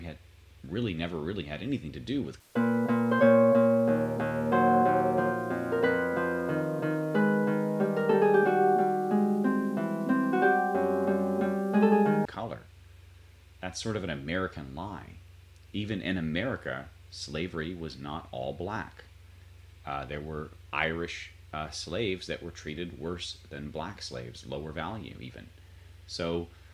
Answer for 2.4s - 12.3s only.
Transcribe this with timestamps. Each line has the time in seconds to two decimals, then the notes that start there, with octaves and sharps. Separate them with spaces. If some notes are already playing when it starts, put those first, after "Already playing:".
2.55 A#2 B4
2.88 A#2
3.11 C5
3.21 A#2 C#5
3.55 A#2
3.87 D#2
4.20 D#2
4.52 F#3 C5
4.85 D#2
5.18 F3
5.50 F2
5.72 A#4
5.82 F2 B4
6.16 F3
6.49 D#3
6.82 D#3
7.14 G#3 B4
7.47 D#3
7.80 G3
7.96 A#4
8.09 G3 A4
8.22 G#4
8.34 G4
8.45 G3 F#4
8.78 G3
9.11 G#3
9.44 C4
9.77 E3
10.09 C4
10.33 F#4
10.42 G3 G4
10.74 F#2
11.07 G3
11.41 G3
11.73 G#3 G#4
11.82 A4
11.92 G#4
12.05 D#3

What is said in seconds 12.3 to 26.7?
color. That's sort of an American lie. Even in America, slavery was not all black. Uh, there were Irish uh, slaves that were treated worse than black slaves, lower value even. So,